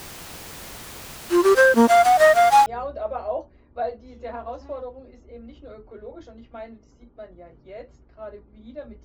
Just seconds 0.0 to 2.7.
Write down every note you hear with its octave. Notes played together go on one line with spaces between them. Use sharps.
F4
G4
C5
A#3
F5
F#5
D#5
F5
G#5